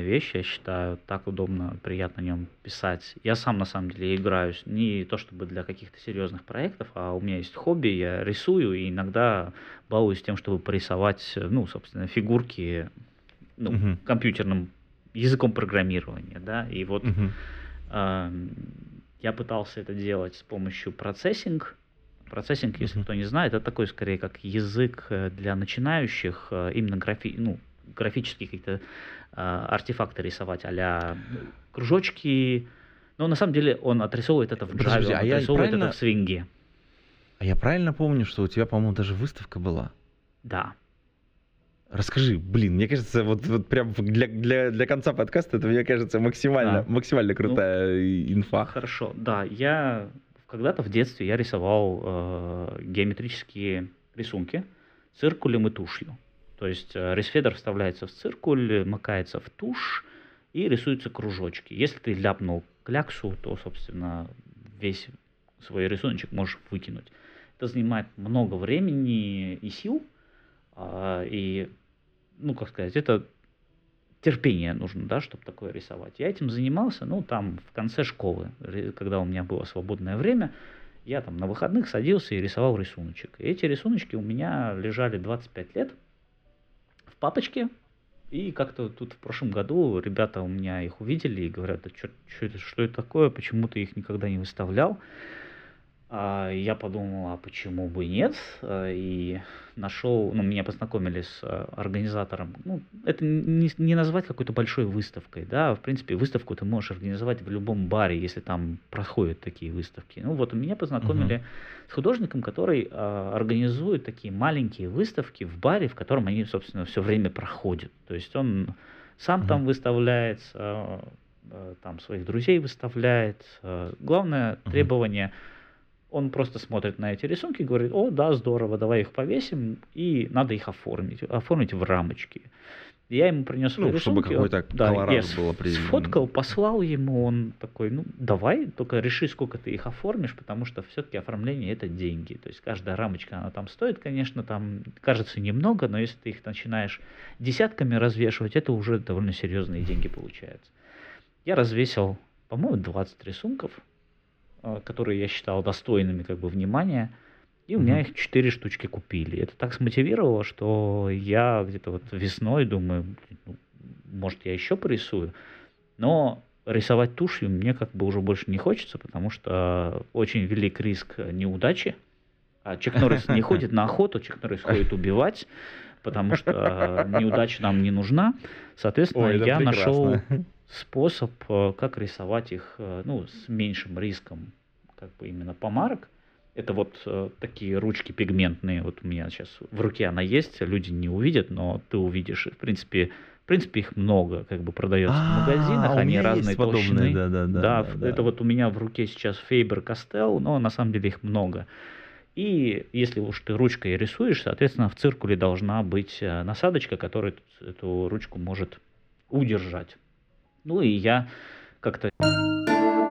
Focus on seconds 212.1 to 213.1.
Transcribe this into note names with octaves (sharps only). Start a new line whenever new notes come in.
G#1 D#4 F6
A3 D4 E4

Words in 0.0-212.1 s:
вещь, я считаю. Так удобно, приятно на нем писать. Я сам на самом деле играюсь не то чтобы для каких-то серьезных проектов, а у меня есть хобби, я рисую и иногда балуюсь тем, чтобы порисовать, ну, собственно, фигурки ну, Мгм. компьютерным языком программирования, да, и вот Мгм. Эм, Я пытался это делать с помощью процессинг. Процессинг, если Мгм. кто не знает, это такой скорее как язык э, для начинающих, э, именно графи, ну, графические какие-то э, артефакты рисовать, а кружочки. Но на самом деле он отрисовывает это в Java, а отрисовывает правильно- это в свинге. А я правильно помню, что у тебя, по-моему, даже выставка была? Да. Расскажи, блин, мне кажется, вот, вот прям для, для, для конца подкаста это, мне кажется, максимально, А. максимально крутая инфа. Хорошо, да, я когда-то в детстве я рисовал э, геометрические рисунки циркулем и тушью. То есть э, ресфедер вставляется в циркуль, макается в тушь и рисуются кружочки. Если ты ляпнул кляксу, то, собственно, весь свой рисуночек можешь выкинуть. Это занимает много времени и сил, а, и ну, как сказать, это терпение нужно, да, чтобы такое рисовать. Я этим занимался, ну, там, в конце школы, когда у меня было свободное время, я там на выходных садился и рисовал рисуночек. И эти рисуночки у меня лежали 25 лет в папочке, и как-то тут в прошлом году ребята у меня их увидели и говорят, да что, это, что это такое, почему ты их никогда не выставлял. А, я подумал, а почему бы нет? А, и нашел, ну, меня познакомили с а, организатором. Ну, это не, не назвать какой-то большой выставкой, да, в принципе, выставку ты можешь организовать в любом баре, если там проходят такие выставки. Ну, вот меня познакомили uh-huh. с художником, который а, организует такие маленькие выставки в баре, в котором они, собственно, все время проходят. То есть он сам uh-huh. там выставляется, там своих друзей выставляет. Главное uh-huh. требование– он просто смотрит на эти рисунки и говорит, о, да, здорово, давай их повесим, и надо их оформить, оформить в рамочки. Я ему принес ну, рисунки, чтобы какой-то да, я был определенный. Сфоткал, послал ему, он такой, ну, давай, только реши, сколько ты их оформишь, потому что все-таки оформление это деньги. То есть каждая рамочка, она там стоит, конечно, там кажется немного, но если ты их начинаешь десятками развешивать, это уже довольно серьезные деньги получаются. Я развесил, по-моему, 20 рисунков, которые я считал достойными как бы внимания, и у меня их четыре штучки купили. Это так смотивировало, что я где-то вот весной думаю, ну, может я еще порисую, но рисовать тушью мне как бы уже больше не хочется, потому что очень велик риск неудачи. А Чек Норрис не ходит на охоту, Чек Норрис ходит убивать, потому что неудача нам не нужна. Соответственно, Ой, я прекрасно. нашел способ, э, как рисовать их э, ну, с меньшим риском как бы именно помарок. Это вот э, такие ручки пигментные. Вот у меня сейчас в руке она есть, люди не увидят, но ты увидишь. В принципе, в принципе, их много, как бы продается в магазинах, а, они разные толщины. Да, да, да, да, да, это вот у меня в руке сейчас Faber Castell, но на самом деле их много. И если уж ты ручкой рисуешь, соответственно, в циркуле должна быть насадочка, которая эту ручку может удержать. Ну и я как-то